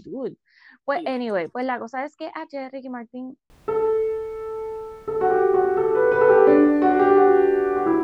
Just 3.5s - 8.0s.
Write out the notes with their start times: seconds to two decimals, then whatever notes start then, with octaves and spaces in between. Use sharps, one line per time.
3.68 A4
5.08 A4
5.21 F#4
5.30 G4
5.54 F#4
5.77 A4
5.95 B4
6.12 B4
6.21 A4
6.29 G4
6.47 D4
6.82 F#4
6.99 G4
7.17 F#4
7.76 F#4
7.86 E4